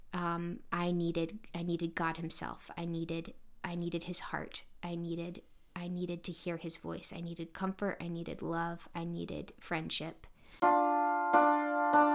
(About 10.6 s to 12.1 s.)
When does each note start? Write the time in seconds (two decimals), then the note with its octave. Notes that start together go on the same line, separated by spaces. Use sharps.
10.62 D4 F4
11.33 D4 F4
11.93 D4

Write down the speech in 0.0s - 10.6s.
Um, I needed I needed God Himself. I needed I needed His heart. I needed I needed to hear his voice. I needed comfort. I needed love. I needed friendship.